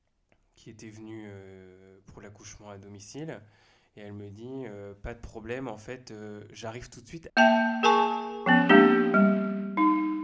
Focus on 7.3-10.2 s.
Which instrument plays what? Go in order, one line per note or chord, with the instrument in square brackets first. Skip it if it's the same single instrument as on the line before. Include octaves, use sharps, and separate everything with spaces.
[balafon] A#3 E5 G5 A5
G#4 A#4 G#5 A5 C#6
F3 B3 C#4
G#3 A#3 C4 D4 G4
G3
D#4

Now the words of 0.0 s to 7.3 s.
qui était venue euh, pour l'accouchement à domicile. Et elle me dit, euh, pas de problème, en fait, euh, j'arrive tout de suite